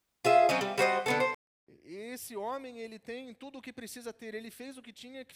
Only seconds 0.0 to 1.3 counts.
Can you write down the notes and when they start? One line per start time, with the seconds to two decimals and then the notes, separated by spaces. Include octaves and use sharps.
0.25 F4 G#4 E5
0.49 F#3 C4 C#4 D#5
0.61 G3
0.78 G3 F#4 C5 D#5
1.06 D3 B3 A4
1.20 C5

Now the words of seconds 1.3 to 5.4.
Esse homem, ele tem tudo o que precisa ter, ele fez o que tinha que